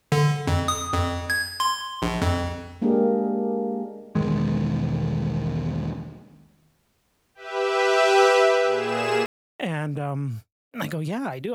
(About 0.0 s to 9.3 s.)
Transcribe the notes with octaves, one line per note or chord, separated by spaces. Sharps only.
D3
F2
D#6
F2
G#6
C6
A#1
F2
G#3 A#3 D4 G4 G#4 A#4
E1 B1 D#3 G#3
G4 B4 E5
A#2 G#4 E7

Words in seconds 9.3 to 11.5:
And um, I go, "Yeah, I do.